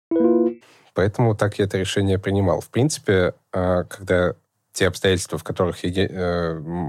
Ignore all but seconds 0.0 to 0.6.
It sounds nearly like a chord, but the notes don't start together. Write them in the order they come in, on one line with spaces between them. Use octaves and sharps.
E4 B4 A#3 F4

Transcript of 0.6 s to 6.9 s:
Поэтому так я это решение принимал. В принципе, э, когда те обстоятельства, в которых я, э,